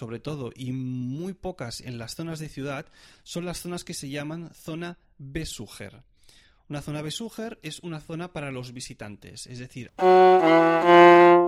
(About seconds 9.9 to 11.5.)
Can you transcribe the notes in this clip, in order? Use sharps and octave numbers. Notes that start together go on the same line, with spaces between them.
F#3
E3
F3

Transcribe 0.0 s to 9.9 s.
sobre todo y muy pocas en las zonas de ciudad son las zonas que se llaman zona Besucher. Una zona Besucher es una zona para los visitantes, es decir,